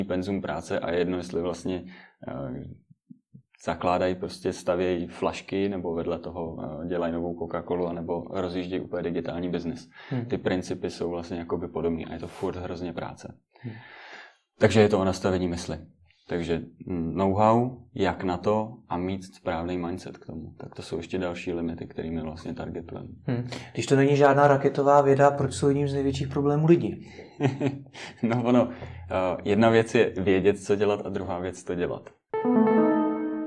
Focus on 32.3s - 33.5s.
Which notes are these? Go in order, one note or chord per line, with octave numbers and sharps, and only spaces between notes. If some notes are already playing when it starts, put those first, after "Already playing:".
A4
B3
A3
A4
D#4